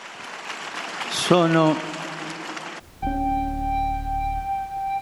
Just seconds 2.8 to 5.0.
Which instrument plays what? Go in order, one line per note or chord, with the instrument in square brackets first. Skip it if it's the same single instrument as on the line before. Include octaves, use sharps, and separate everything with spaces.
[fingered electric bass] D1 C#4 [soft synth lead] G5